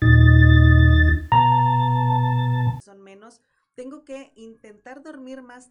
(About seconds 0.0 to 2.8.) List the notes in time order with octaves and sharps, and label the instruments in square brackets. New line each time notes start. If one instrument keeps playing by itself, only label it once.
[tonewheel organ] D#2 D#4 A6 [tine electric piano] A#2
[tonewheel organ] B2 A5 [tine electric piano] A#5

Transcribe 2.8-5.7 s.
son menos tengo que intentar dormir más